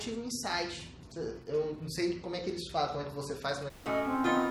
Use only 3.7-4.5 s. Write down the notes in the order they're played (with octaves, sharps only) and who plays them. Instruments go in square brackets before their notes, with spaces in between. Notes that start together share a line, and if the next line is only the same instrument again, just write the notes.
[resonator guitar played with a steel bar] A2 A3 F#4 [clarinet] C#4 [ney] D#5
[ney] C4
[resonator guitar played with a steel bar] D#3 B3 D#4 [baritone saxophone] F4